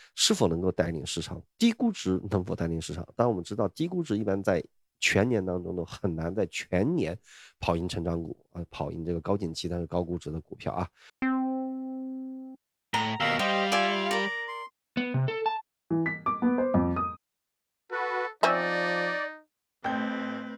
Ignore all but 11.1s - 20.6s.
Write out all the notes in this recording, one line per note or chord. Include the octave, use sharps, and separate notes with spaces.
C4
A2 A#5
D#2 B2 A#4 F5 E6
G3 G4 C5 D#5 F5
F4 D5 E5 G#5
A#4 D5 A#5
C6
B3
C3
A4
A5
E3
B6
D6
B3
C5
F2
D#6
F#4 A4 B4
F3 C4 C#4 D#4 D5 E5
A1 A3 C4 B4 G5 G6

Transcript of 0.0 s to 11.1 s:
是否能够带领市场，低估值能否带领市场。当我们知道，低估值一般在全年当中都很难在全年跑赢成长股啊，跑赢这个高景气但是高估值的股票啊。